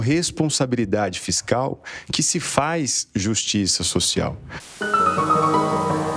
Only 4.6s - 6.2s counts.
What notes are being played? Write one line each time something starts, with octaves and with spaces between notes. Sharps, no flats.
G#3 F#6
E6
F#2
D#6
G#1 C#6
D#6
D#3
C#6
G#3 B5
F#2
G#1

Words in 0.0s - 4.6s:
responsabilidade fiscal que se faz justiça social.